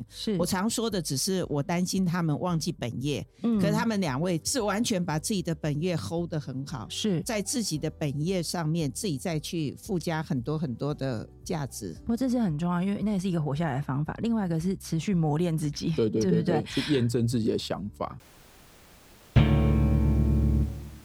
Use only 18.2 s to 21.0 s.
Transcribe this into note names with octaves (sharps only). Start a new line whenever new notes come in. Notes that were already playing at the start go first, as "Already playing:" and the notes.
C#2 A2 D3 D#3